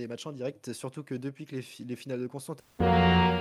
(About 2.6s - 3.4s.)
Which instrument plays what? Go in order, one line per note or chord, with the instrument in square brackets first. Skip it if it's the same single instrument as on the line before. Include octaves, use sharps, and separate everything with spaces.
[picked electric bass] F2 [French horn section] F#3 A#3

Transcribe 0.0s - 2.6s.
les matchs en direct, surtout que depuis que les, fi- les finales de con sont